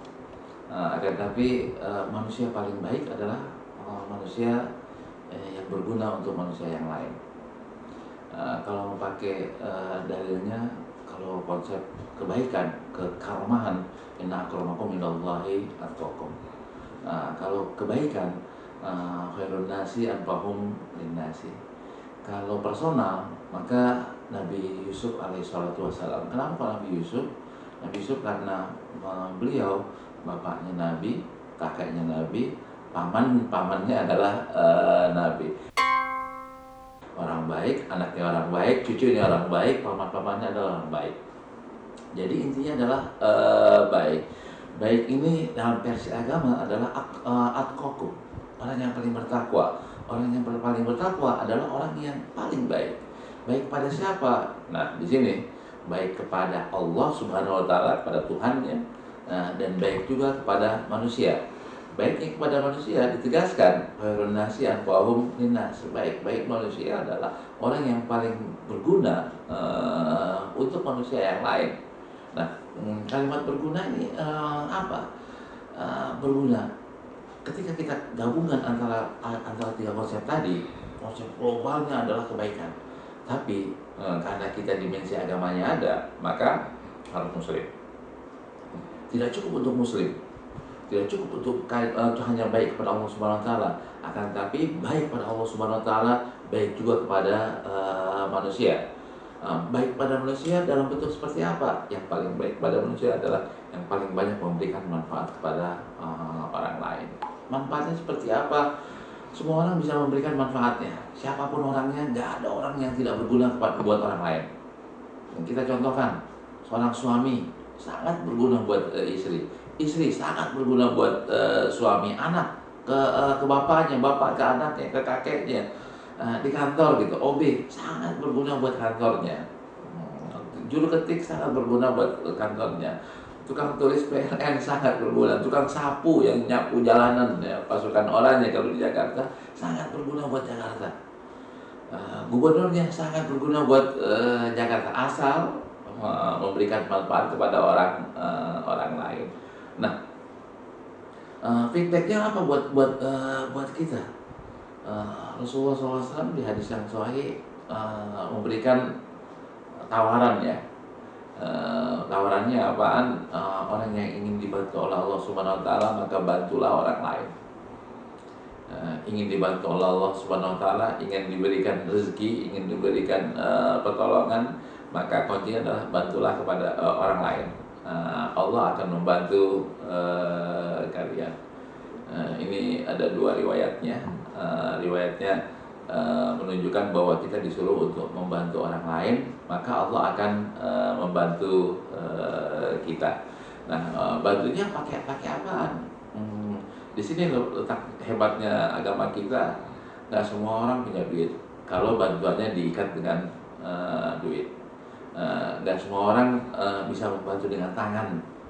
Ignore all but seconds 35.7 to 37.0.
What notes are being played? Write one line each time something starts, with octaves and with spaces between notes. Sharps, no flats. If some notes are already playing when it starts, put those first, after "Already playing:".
C4 C6 C#6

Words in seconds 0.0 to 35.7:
Uh, akan tapi uh, manusia paling baik adalah uh, manusia eh, yang berguna untuk manusia yang lain. Uh, kalau pakai uh, dalilnya, kalau konsep kebaikan, kekaromahan, inna akramakum indallahi atqakum. Uh, kalau kebaikan, uh, khairun nasi anfahum linnasi. Kalau personal, maka Nabi Yusuf alaihissalatu wassalam. Kenapa Nabi Yusuf? Nabi Yusuf karena beliau bapaknya Nabi, kakeknya Nabi, paman pamannya adalah uh, nabi.